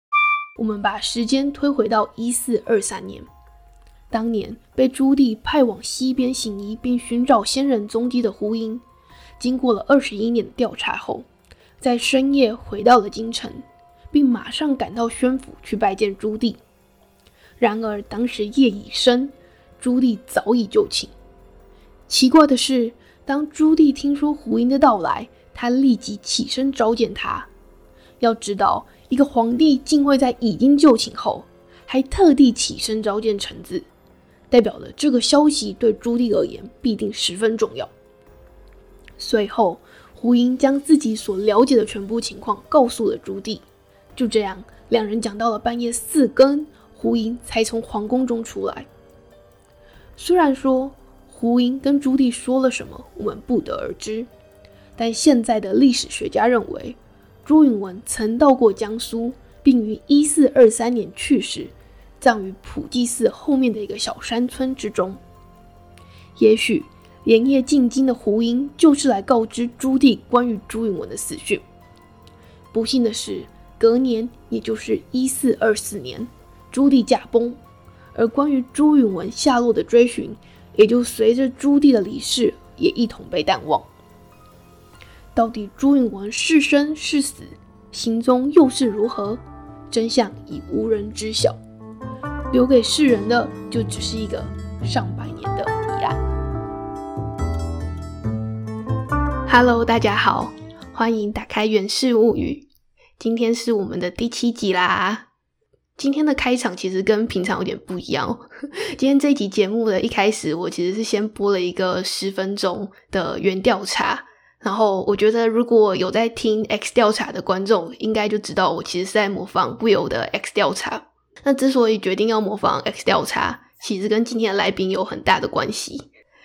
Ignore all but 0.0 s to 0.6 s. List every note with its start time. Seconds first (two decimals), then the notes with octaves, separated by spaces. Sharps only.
0.12 D6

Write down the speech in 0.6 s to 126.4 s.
我们把时间推回到一四二三年。当年被朱棣派往西边行医并寻找先人踪迹的胡英，经过了二十一年的调查后，在深夜回到了京城，并马上赶到宣府去拜见朱棣。然而当时夜已深，朱棣早已就寝。奇怪的是，当朱棣听说胡英的到来，他立即起身召见他。要知道，一个皇帝竟会在已经就寝后，还特地起身召见臣子。代表了这个消息对朱棣而言必定十分重要。随后，胡英将自己所了解的全部情况告诉了朱棣。就这样，两人讲到了半夜四更，胡英才从皇宫中出来。虽然说胡英跟朱棣说了什么，我们不得而知，但现在的历史学家认为，朱允文曾到过江苏，并于一四二三年去世，葬于普济寺后面的一个小山村之中。也许连夜进京的胡英就是来告知朱棣关于朱允文的死讯。不幸的是，隔年，也就是一四二四年，朱棣驾崩，而关于朱允文下落的追寻，也就随着朱棣的离世也一同被淡忘。到底朱允文是生是死，行踪又是如何？真相已无人知晓，留给世人的就只是一个上百年的疑案。Hello，大家好，欢迎打开《源氏物语》，今天是我们的第七集啦。今天的开场其实跟平常有点不一样。今天这一集节目的一开始，我其实是先播了一个十分钟的原调查。然后我觉得，如果有在听 X 调查的观众，应该就知道我其实是在模仿 Will 的 X 调查。那之所以决定要模仿 X 调查，其实跟今天的来宾有很大的关系。